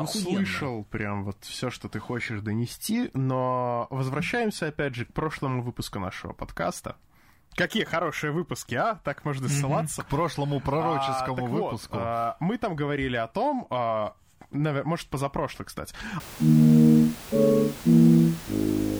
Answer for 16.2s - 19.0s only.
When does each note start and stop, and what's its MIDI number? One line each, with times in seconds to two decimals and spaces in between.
16.42 17.05 51
16.42 17.05 58
17.33 17.66 50
17.33 17.66 57
17.33 17.66 59
17.33 17.66 68
17.33 17.66 69
17.33 17.66 73
17.86 18.29 52
17.86 18.29 58
18.48 18.96 32